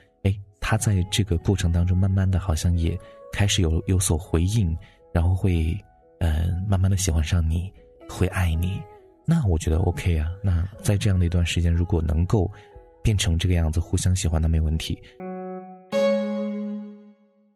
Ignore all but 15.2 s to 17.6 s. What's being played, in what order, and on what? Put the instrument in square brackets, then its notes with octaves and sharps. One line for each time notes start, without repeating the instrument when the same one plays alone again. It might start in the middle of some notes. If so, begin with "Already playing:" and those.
Already playing: [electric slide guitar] F#3
[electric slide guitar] G#3 [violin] C#5